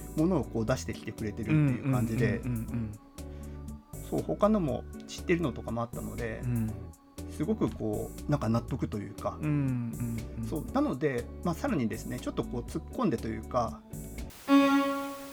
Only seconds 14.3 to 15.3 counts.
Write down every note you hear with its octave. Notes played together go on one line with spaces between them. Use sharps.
C#4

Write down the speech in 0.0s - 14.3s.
ものをこう出してきてくれてるっていう感じで、そう他のも知ってるのとかもあったのでうん。うんすごくこうなんか納得というか。そうなので、まあ、さらにですねちょっとこう突っ込んでというか